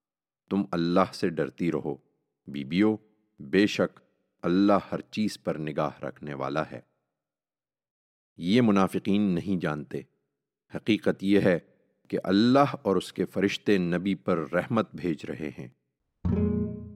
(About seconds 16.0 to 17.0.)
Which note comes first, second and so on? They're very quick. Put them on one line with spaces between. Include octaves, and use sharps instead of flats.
F2 A#2 G3 G#3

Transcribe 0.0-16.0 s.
تم اللہ سے ڈرتی رہو۔ بیبیو بے شک اللہ ہر چیز پر نگاہ رکھنے والا ہے۔ یہ منافقین نہیں جانتے۔ حقیقت یہ ہے کہ اللہ اور اس کے فرشتے نبی پر رحمت بھیج رہے ہیں۔